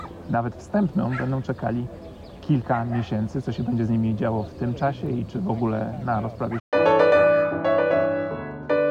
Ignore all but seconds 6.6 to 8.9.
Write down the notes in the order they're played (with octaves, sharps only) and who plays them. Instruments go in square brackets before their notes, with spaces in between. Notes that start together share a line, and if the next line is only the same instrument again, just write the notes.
[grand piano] A1 G2 E3 B4 D5
A4 C#5
B4 D5
A1 G2 E3 B4 D5
A1 G2 E3
C#5 E5
B4 D5
A1 G2 E3 C#5 E5
E1 D2 D3
D3 B4 D5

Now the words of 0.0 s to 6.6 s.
nawet wstępną, będą czekali kilka miesięcy. Co się będzie z nimi działo w tym czasie i czy w ogóle na rozprawie